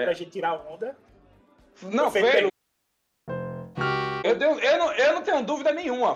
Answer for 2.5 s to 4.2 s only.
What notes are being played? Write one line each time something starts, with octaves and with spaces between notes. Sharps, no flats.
F1 C5
C#2 F#4 G4 F6